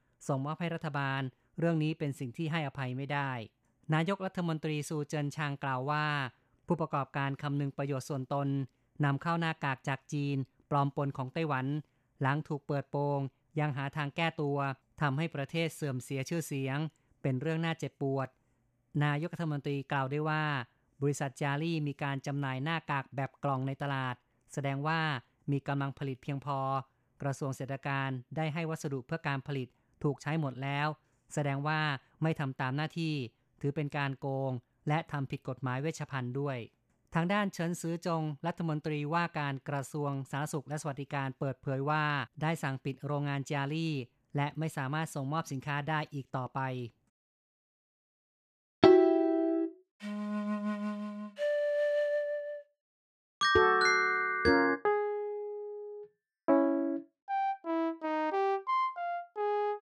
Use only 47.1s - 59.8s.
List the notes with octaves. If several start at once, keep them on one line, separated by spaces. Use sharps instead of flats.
E4 F#4 G4 E5
G#3
D5
D6 G6 A#6
F#4 A4
F#6 C7
C#4 F4 A#4 G#6
G#4
C#4 E4
G5
E4
D#4
G4
C6
F5
G#4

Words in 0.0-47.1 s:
ส่งมอบให้รัฐบาลเรื่องนี้เป็นสิ่งที่ให้อภัยไม่ได้นายกรัฐมนตรีซูเจินชางกล่าวว่าผู้ประกอบการคำนึงประโยชน์ส่วนตนนำเข้าหน้ากากจากจีนปลอมปนของไต้หวันหลังถูกเปิดโปงยังหาทางแก้ตัวทำให้ประเทศเสื่อมเสียชื่อเสียงเป็นเรื่องน่าเจ็บปวดนายกรัฐมนตรีกล่าวได้ว่าบริษัทจารี่มีการจำหน่ายหน้ากากแบบกล่องในตลาดแสดงว่ามีกำลังผลิตเพียงพอกระทรวงเศรษฐการได้ให้วัสดุเพื่อการผลิตถูกใช้หมดแล้วแสดงว่าไม่ทำตามหน้าที่ถือเป็นการโกงและทำผิดกฎหมายเวชภัณฑ์ด้วยทางด้านเฉินซือจง รัฐมนตรีว่าการกระทรวงสาธารณสุขและสวัสดิการเปิดเผยว่าได้สั่งปิดโรงงานจารี่และไม่สามารถส่งมอบสินค้าได้อีกต่อไป